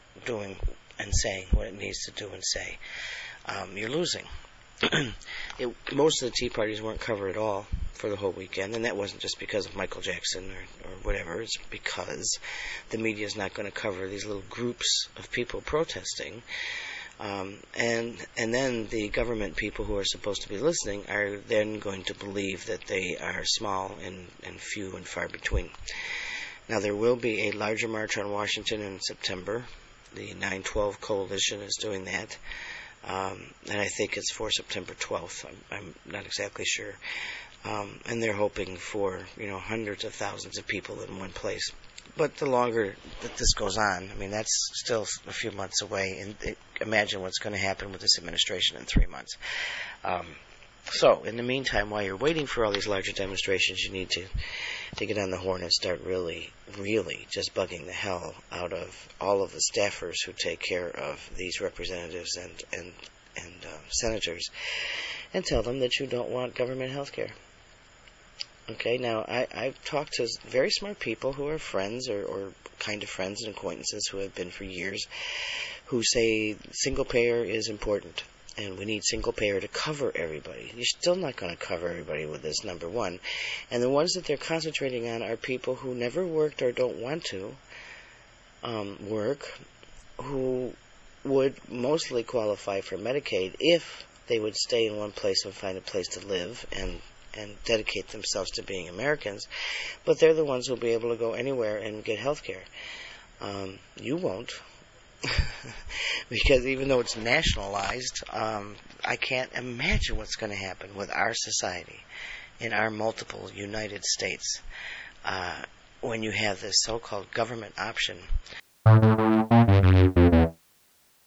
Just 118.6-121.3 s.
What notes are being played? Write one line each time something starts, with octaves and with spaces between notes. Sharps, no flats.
A2
A2
A2
A#2
G2
F#2
F2
E2